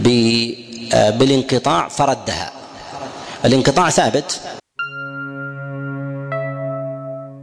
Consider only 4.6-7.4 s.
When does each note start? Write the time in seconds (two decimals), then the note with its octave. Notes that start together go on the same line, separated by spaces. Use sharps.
4.79 C#3 F6
6.32 E5